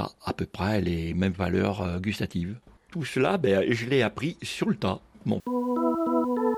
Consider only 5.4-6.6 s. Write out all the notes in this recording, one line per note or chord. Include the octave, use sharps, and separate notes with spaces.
B3
E4
B3
A4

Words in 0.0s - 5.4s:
a à peu près les mêmes valeurs euh, gustatives. Tout cela, ben, je l'ai appris sur le tas. Mon